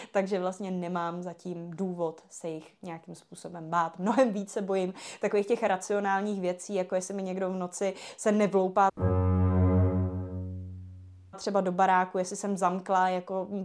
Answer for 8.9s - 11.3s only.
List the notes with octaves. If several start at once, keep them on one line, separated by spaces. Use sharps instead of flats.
F#2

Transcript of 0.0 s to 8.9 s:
takže vlastně nemám zatím důvod se jich nějakým způsobem bát. Mnohem více bojím takových těch racionálních věcí, jako jestli mi někdo v noci se nevloupá